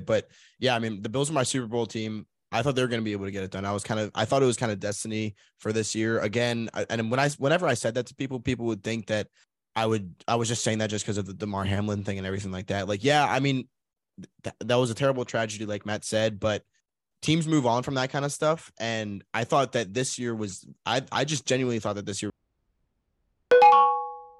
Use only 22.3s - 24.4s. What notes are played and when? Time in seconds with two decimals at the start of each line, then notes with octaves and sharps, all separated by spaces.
23.51 B4
23.62 G#5
23.72 C#6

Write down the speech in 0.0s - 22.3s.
But yeah, I mean, the Bills are my Super Bowl team. I thought they were going to be able to get it done. I was kind of, I thought it was kind of destiny for this year. Again, and when I, whenever I said that to people, people would think that I would, I was just saying that just because of the Damar Hamlin thing and everything like that. Like, yeah, I mean, th- that was a terrible tragedy, like Matt said, but teams move on from that kind of stuff. And I thought that this year was, I, I just genuinely thought that this year